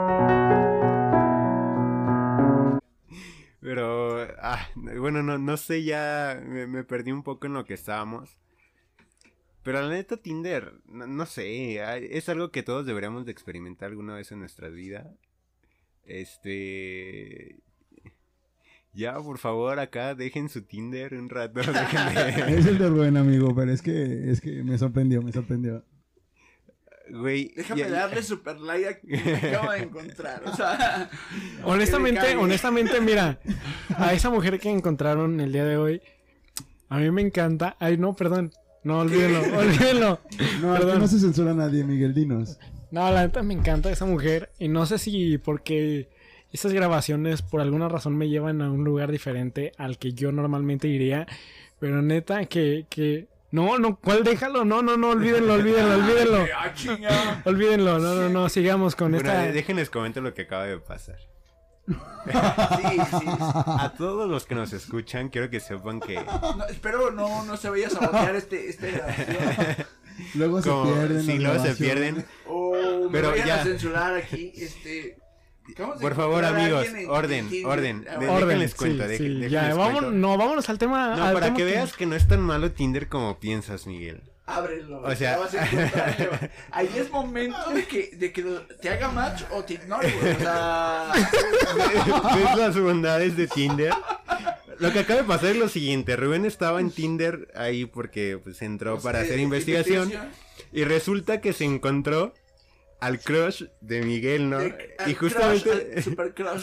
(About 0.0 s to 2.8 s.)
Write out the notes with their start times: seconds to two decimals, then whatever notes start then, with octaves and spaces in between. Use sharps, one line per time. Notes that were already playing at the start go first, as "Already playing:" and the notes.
Already playing: F#3
0.08 F#4
0.19 B2
0.29 F#4
0.50 F#3 G#4
0.81 B2 F#4
1.13 B2 E4
1.44 F#3
1.76 B2
2.07 B2
2.39 C#3